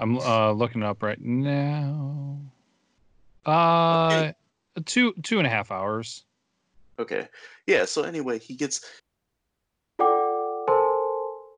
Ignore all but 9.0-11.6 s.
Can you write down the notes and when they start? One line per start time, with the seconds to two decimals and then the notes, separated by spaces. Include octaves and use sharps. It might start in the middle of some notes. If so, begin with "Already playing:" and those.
9.99 F4 A4 D5 F#5 G5 D6
10.68 A4 A#4 C5 G#5 A5 C6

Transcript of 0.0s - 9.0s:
I'm uh, looking up right now. Uh, two two and a half hours. Okay. Yeah. So anyway, he gets